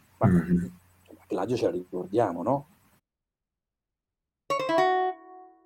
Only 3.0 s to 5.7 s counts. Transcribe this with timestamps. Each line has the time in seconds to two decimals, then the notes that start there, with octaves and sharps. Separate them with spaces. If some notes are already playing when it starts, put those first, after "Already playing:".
4.50 C#5
4.59 C5
4.69 E4
4.78 F#4